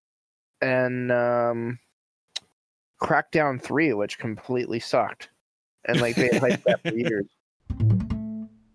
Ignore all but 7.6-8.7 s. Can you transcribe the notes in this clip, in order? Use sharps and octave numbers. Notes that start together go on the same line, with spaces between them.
C4
A2
F#3
A3
A3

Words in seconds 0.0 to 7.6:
and um, Crackdown 3, which completely sucked. And like they had hyped that for years.